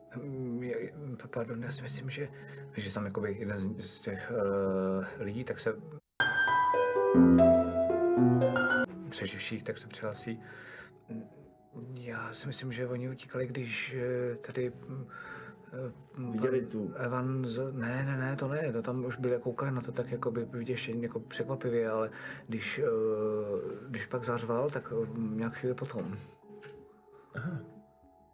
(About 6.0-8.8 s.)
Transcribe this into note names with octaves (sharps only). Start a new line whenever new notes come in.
G6
B5
B4
G4
F2
E5
F4
B2
C5
F6
F#6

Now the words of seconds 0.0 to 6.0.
Mm, Pardon, já si myslím, že, že tam jakoby jeden z, z těch uh, lidí, tak se